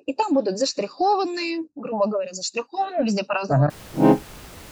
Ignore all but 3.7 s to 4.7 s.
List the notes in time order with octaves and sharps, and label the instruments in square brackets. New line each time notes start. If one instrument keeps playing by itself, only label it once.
[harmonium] C#3 E3 G#3 C4 D#4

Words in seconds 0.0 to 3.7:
И там будут заштрихованные, грубо говоря, заштрихованные, везде по-разному ага.